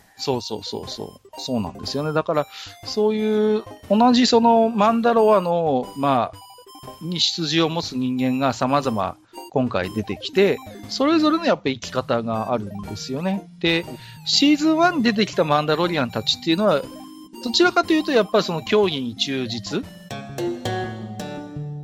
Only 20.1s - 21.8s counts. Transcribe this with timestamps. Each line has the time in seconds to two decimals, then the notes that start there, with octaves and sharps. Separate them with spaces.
20.11 C#3 G#3
20.29 C#3
20.38 F3
20.47 B3
20.65 A2 F#3
20.83 A2
21.02 G#3
21.19 D3 F#3
21.37 D4
21.56 D3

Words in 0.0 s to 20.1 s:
そうそうそうそう。そうなんですよね。だから、そういう、同じそのマンダロアの、まあ、に出自を持つ人間が様々今回出てきて、それぞれのやっぱり生き方があるんですよね。で、シーズン1に出てきたマンダロリアンたちっていうのは、どちらかというとやっぱりその競技に忠実